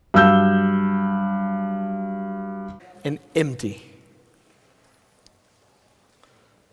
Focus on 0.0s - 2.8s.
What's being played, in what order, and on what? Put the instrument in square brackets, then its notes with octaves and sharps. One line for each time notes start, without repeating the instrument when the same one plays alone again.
[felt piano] G2 F#3 E6 G6